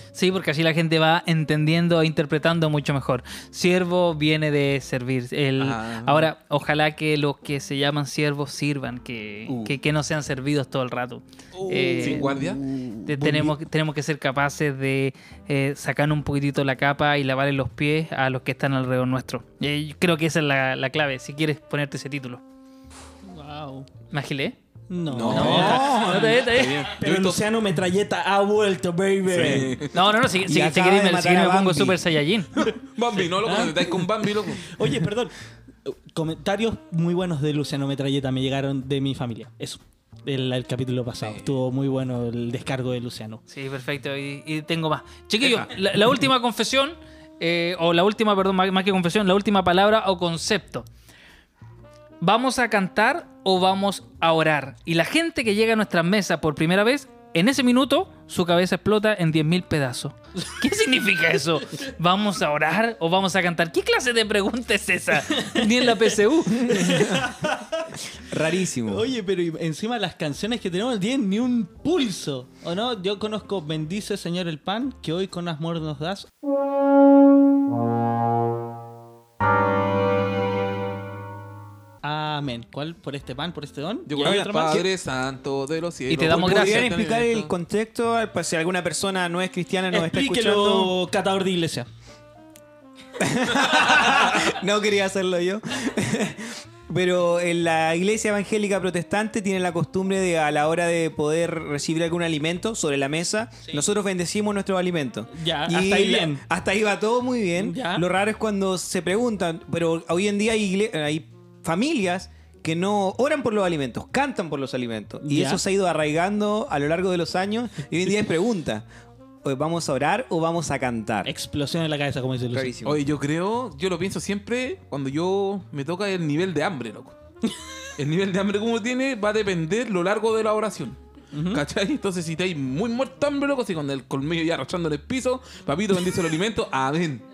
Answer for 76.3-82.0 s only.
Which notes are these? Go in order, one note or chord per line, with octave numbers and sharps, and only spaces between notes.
C#4
A#2
G#2 G3 C#4 D4 B4 A#5